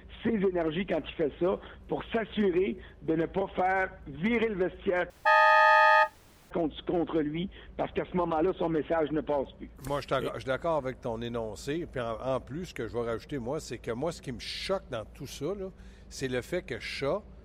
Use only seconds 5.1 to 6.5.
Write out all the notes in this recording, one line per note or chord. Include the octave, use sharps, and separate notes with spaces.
D#5 G#5 A5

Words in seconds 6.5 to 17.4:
contre, contre lui parce qu'à ce moment-là, son message ne passe plus. Moi, je suis d'accord avec ton énoncé. Puis en, plus, ce que je vais rajouter, moi, c'est que moi, ce qui me choque dans tout ça, c'est le fait que Chat,